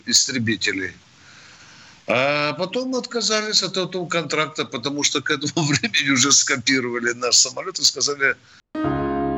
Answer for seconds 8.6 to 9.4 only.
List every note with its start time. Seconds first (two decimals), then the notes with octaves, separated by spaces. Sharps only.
8.75 D#4
8.84 C#2 F4